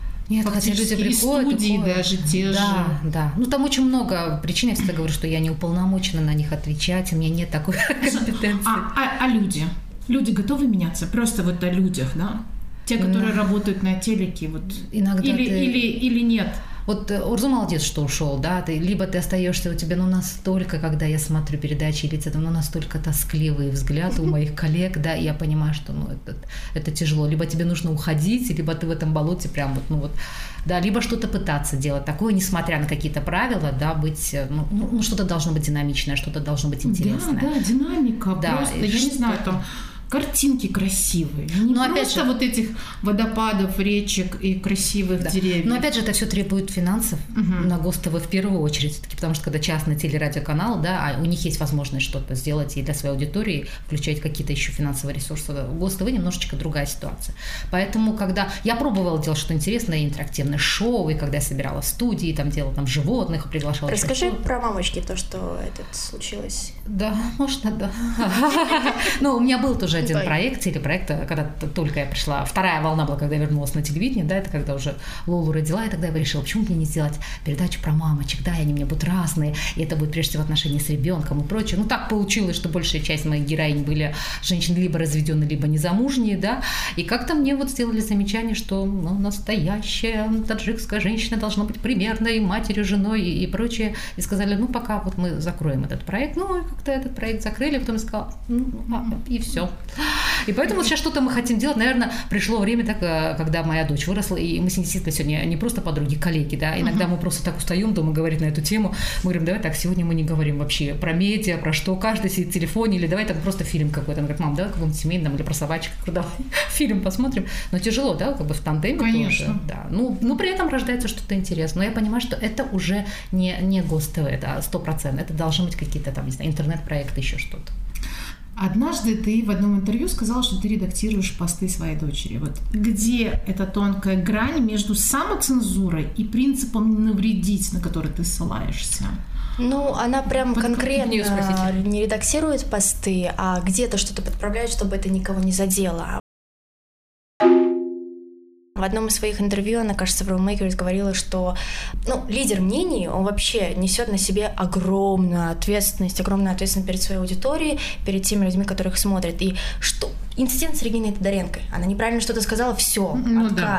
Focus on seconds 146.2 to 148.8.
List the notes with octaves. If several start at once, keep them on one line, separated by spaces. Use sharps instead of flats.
C4 F4 F#4 D#5 G#5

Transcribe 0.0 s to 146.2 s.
Нет, хотя люди приходят, студии приходят. даже те да, же. Да, Ну, там очень много причин. Я всегда говорю, что я не уполномочена на них отвечать, у меня нет такой компетенции. А, а, а люди? Люди готовы меняться? Просто вот о людях, да? Те, которые да. работают на телеке, вот. Иногда или, ты... или, или нет? Вот э, Урзу молодец, что ушел, да, ты, либо ты остаешься, у тебя, ну, настолько, когда я смотрю передачи или это, ну, настолько тоскливый взгляд у моих коллег, да, и я понимаю, что, ну, это, это тяжело. Либо тебе нужно уходить, либо ты в этом болоте прям вот, ну, вот, да, либо что-то пытаться делать такое, несмотря на какие-то правила, да, быть, э, ну, ну, ну что-то должно быть динамичное, что-то должно быть интересное. Да, да, динамика, да, просто, я не знаю, там, картинки красивые. Не Но просто опять же, вот этих водопадов, речек и красивых да. деревьев. Но опять же, это все требует финансов угу. на ГОСТВ в первую очередь, потому что когда частный телерадиоканал, да, а у них есть возможность что-то сделать и для своей аудитории, включать какие-то еще финансовые ресурсы. У ГОСТВ немножечко другая ситуация. Поэтому, когда я пробовала делать что-то интересное, интерактивное шоу, и когда я собирала студии, там делала там животных, приглашала. Расскажи про мамочки, то, что это случилось. Да, можно, да. Ну, у меня был тоже один Ой. проект, телепроект, когда только я пришла. Вторая волна была, когда я вернулась на телевидение, да, это когда уже Лолу родила, и тогда я решила, почему мне не сделать передачу про мамочек, да, они мне будут разные, и это будет прежде всего отношения с ребенком и прочее. Ну, так получилось, что большая часть моих героинь были женщины либо разведенные, либо незамужние, да, и как-то мне вот сделали замечание, что ну, настоящая таджикская женщина должна быть примерной матерью, женой и, и прочее, и сказали, ну, пока вот мы закроем этот проект, ну, и как-то этот проект закрыли, потом я сказала, ну, а, и все. И поэтому сейчас что-то мы хотим делать. Наверное, пришло время, так, э, когда моя дочь выросла, и мы с ней действительно сегодня не просто подруги, коллеги, да, иногда мы просто так устаем дома говорить на эту тему. Мы говорим, давай так, сегодня мы не говорим вообще про медиа, про что, каждый сидит в телефоне, или давай так просто фильм какой-то. Она говорит, мам, давай какой-нибудь семейный, или про собачек, давай фильм посмотрим. Но тяжело, да, как бы в тандеме Конечно. тоже. Да. Ну, ну, при этом рождается что-то интересное. Но я понимаю, что это уже не, не ГОСТВ, это сто процентов. Это должны быть какие-то там, не знаю, интернет-проекты, еще что-то. Однажды ты в одном интервью сказала, что ты редактируешь посты своей дочери. Вот где эта тонкая грань между самоцензурой и принципом не навредить, на который ты ссылаешься? Ну, она прям Вот конкретно не редактирует посты, а где-то что-то подправляет, чтобы это никого не задело.